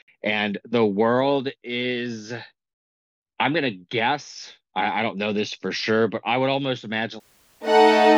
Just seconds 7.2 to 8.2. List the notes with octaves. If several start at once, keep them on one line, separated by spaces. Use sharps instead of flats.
A3 D#4 A4 F#5